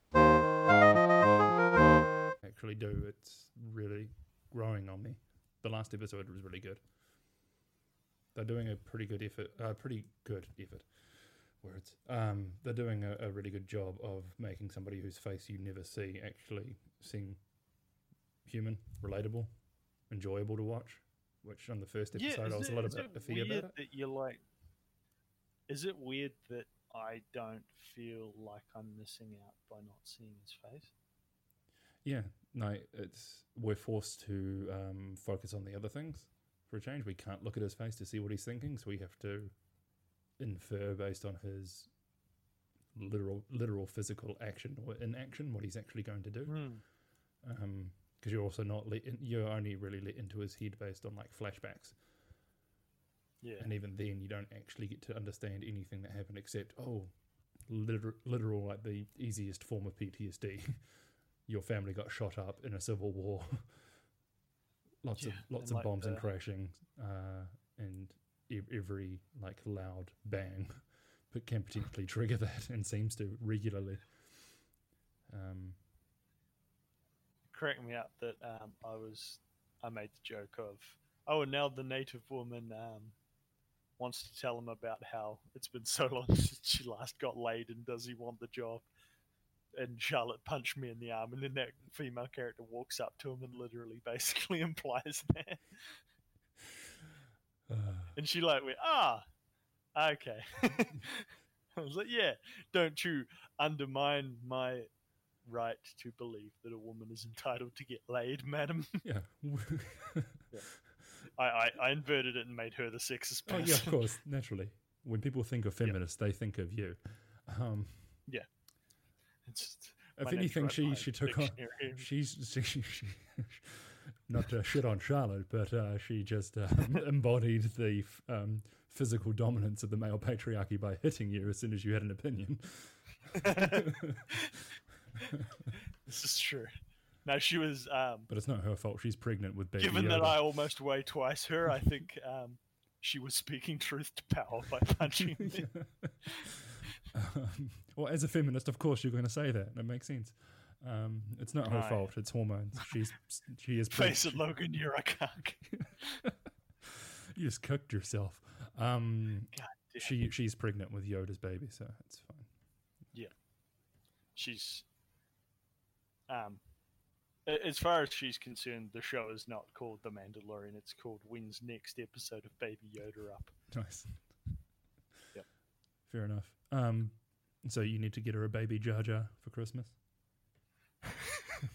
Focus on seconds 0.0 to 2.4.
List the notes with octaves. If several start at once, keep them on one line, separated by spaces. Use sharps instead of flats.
D#2 C5
D#3
G#2 F5
D#5
F3 D#5
D#5
G#2 C5
G#4
F3
A#4
D#2 C5
D#3